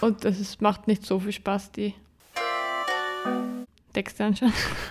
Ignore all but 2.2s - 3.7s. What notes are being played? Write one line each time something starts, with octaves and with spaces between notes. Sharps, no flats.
C4 F4 A#4 D5 E5 F5
F#4 C5 A5
G#3 B3 B4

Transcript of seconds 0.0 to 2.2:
Und es macht nicht so viel Spaß, die